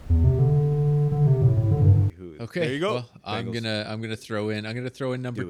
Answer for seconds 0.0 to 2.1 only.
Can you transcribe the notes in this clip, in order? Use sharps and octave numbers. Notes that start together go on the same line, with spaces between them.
E2
C3
D3
D3
C3
A2
A2
D3
G2